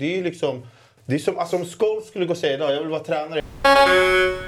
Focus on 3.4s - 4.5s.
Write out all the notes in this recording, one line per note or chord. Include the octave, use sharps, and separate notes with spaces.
C#4
C#4
F#3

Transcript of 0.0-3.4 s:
Det är ju liksom det är som alltså om Scholes skulle gå och säga idag, jag vill vara tränare,